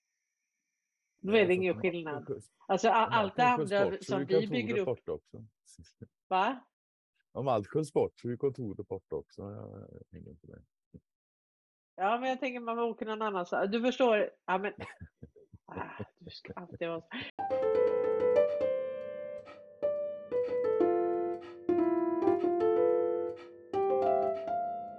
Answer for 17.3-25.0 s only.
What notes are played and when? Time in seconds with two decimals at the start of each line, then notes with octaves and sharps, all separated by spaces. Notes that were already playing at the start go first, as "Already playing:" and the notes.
17.39 G5
17.50 C5
17.62 A4
17.75 B4
17.87 B4
18.04 A4
18.20 B4
18.36 D5
18.61 C5
19.83 D5
20.32 B4
20.48 B4
20.64 A4
20.80 F4
21.69 F4
21.78 E4
22.22 G4
22.27 F4
22.44 F4
22.60 A4
22.76 B4
23.73 G4
23.90 C5
24.02 F5
24.06 E5
24.22 E5
24.47 F5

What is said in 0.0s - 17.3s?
Då är det ingen skillnad. Alltså allt det andra som vi bygger upp. Bort också. Va? Om allt sköts bort så är kontoret borta också. Jag hänger inte med. Ja, men jag tänker man åker någon annanstans. Du förstår. Ja, men... Ah, du ska alltid vara så.